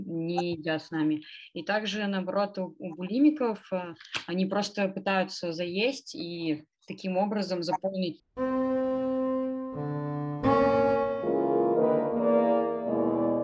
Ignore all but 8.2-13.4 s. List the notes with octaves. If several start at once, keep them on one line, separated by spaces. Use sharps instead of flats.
C4
D3
A#3 C#4
C#3 E3 G#3 A#3 F4 A#4
D3 D#3 A#3 D#4 B4
E2 A#3 D5
D#2 B2 G#3 E4 D5